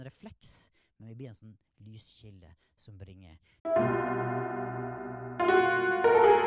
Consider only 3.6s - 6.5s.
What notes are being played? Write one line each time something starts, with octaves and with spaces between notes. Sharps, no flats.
E4
C2 B2 F4
F4
F#4
A#4
A4
G#4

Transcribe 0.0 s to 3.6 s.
refleks, men vi blir en sånn lyskilde som bringer